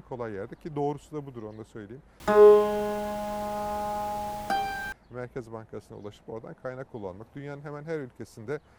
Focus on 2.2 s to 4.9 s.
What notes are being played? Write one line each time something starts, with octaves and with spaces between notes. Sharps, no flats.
G#3
G5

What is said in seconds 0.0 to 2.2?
En kolay yerde ki doğrusu da budur onu da söyleyeyim.